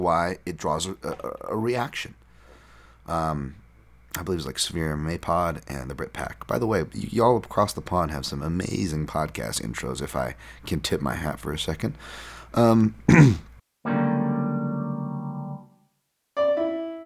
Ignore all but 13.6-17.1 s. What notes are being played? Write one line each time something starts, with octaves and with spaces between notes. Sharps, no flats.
C#2 D3 E3 F#3 G3 A#3
D5
E4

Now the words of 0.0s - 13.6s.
why it draws a, a, a reaction. Um, I believe it's like Severe MMA Pod and the Brit Pack. By the way, y- y'all across the pond have some amazing podcast intros. If I can tip my hat for a second, um,